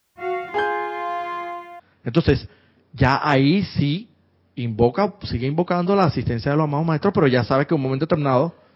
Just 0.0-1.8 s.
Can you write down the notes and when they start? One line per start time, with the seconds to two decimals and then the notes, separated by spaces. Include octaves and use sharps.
0.18 F#4 F5
0.54 F4 G#4 G#5 G6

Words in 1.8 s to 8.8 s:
Entonces, ya ahí sí invoca, sigue invocando la asistencia de los amados maestros, pero ya sabes que un momento determinado